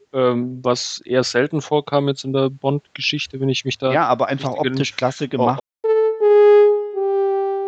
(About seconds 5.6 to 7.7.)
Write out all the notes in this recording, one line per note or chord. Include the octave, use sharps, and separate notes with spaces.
A4
G#4
G4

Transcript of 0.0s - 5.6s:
ähm, was eher selten vorkam jetzt in der Bond-Geschichte, wenn ich mich da. Ja, aber einfach optisch klasse gemacht.